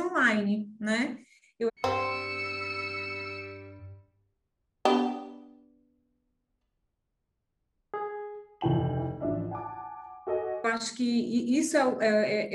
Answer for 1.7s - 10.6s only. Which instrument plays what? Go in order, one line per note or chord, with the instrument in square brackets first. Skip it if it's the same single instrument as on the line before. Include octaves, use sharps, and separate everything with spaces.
[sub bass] G2 [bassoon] G3 [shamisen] C4 [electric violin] E6 C#7
[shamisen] B3 D4 G4
[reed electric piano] G#4
[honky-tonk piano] F1 D2 E3 G5 F#7
A1 F3 D4 E5
F#5 G#5 A5 D6
F#4 A4 D#5 G#5